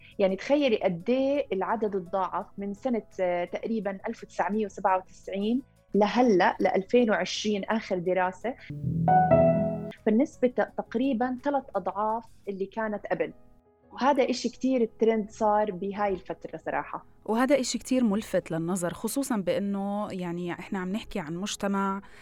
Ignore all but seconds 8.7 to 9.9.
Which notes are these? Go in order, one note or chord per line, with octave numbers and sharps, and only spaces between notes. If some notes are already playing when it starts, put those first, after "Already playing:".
Already playing: D3
E1
F#3 F#5
E2 E5
G#3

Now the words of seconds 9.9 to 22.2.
فالنسبة تقريبا ثلاث أضعاف اللي كانت قبل. وهذا إشي كتير الترند صار بهاي الفترة صراحة. وهذا إشي كتير ملفت للنظر خصوصا بأنه يعني إحنا عم نحكي عن مجتمع